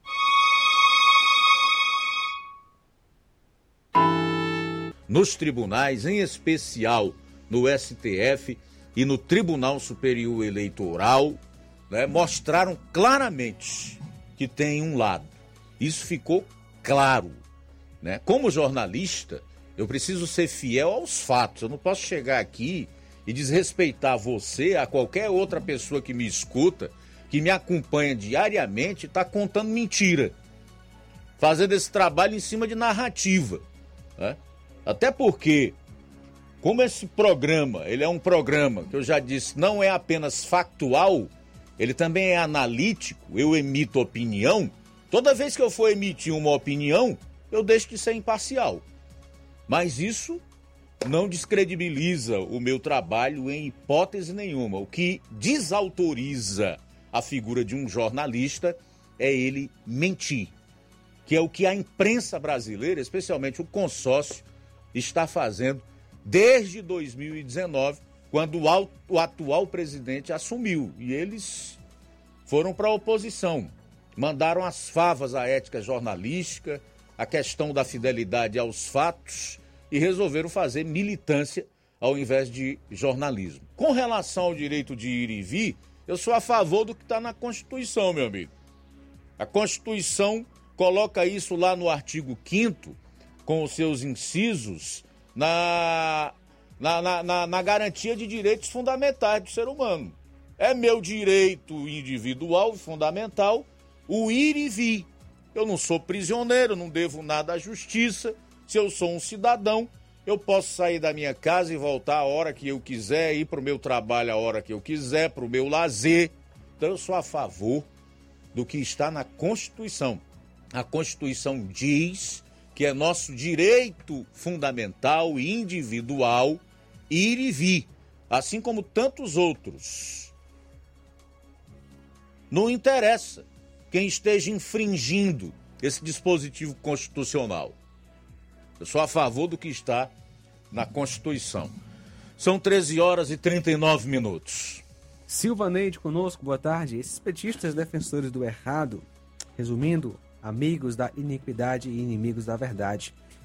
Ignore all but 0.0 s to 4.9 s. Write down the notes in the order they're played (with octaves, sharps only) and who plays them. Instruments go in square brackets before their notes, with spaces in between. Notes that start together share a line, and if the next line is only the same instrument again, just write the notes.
[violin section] C#6 D#6
[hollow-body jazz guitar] G2 E3 C#4 [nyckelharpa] A4 [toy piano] B5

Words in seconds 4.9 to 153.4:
nos tribunais, em especial no STF e no Tribunal Superior Eleitoral, né, mostraram claramente que tem um lado. Isso ficou claro. Né? Como jornalista, eu preciso ser fiel aos fatos. Eu não posso chegar aqui e desrespeitar você, a qualquer outra pessoa que me escuta, que me acompanha diariamente, está contando mentira. Fazendo esse trabalho em cima de narrativa. Né? Até porque, como esse programa, ele é um programa que eu já disse, não é apenas factual, ele também é analítico, eu emito opinião. Toda vez que eu for emitir uma opinião, eu deixo de ser imparcial. Mas isso não descredibiliza o meu trabalho em hipótese nenhuma. O que desautoriza a figura de um jornalista é ele mentir, que é o que a imprensa brasileira, especialmente o consórcio, está fazendo desde 2019, quando o, atual presidente assumiu. E eles foram para a oposição, mandaram as favas à ética jornalística, a questão da fidelidade aos fatos e resolveram fazer militância ao invés de jornalismo. Com relação ao direito de ir e vir, eu sou a favor do que está na Constituição, meu amigo. A Constituição coloca isso lá no artigo 5 com os seus incisos, na, na, na, na, garantia de direitos fundamentais do ser humano. É meu direito individual e fundamental o ir e vir. Eu não sou prisioneiro, não devo nada à justiça. Se eu sou um cidadão, eu posso sair da minha casa e voltar a hora que eu quiser, ir para o meu trabalho a hora que eu quiser, para o meu lazer. Então eu sou a favor do que está na Constituição. A Constituição diz que é nosso direito fundamental e individual ir e vir, assim como tantos outros. Não interessa quem esteja infringindo esse dispositivo constitucional. Eu sou a favor do que está na Constituição. São 13 horas e 39 minutos. Silva Neide conosco, boa tarde. Esses petistas defensores do errado, resumindo, amigos da iniquidade e inimigos da verdade.